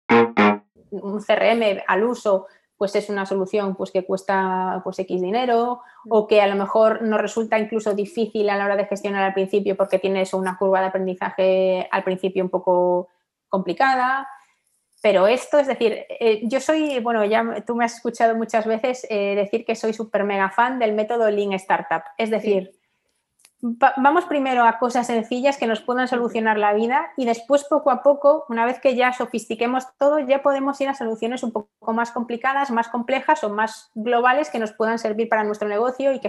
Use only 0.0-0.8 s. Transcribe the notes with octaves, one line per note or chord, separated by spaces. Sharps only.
A#2
G#2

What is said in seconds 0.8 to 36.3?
CRM al uso, pues es una solución pues que cuesta pues X dinero o que a lo mejor nos resulta incluso difícil a la hora de gestionar al principio porque tienes una curva de aprendizaje al principio un poco complicada. Pero esto, es decir, eh, yo soy, bueno, ya tú me has escuchado muchas veces eh, decir que soy súper mega fan del método Lean Startup. Es decir, vamos primero a cosas sencillas que nos puedan solucionar la vida y después poco a poco, una vez que ya sofistiquemos todo, ya podemos ir a soluciones un poco más complicadas, más complejas o más globales que nos puedan servir para nuestro negocio y que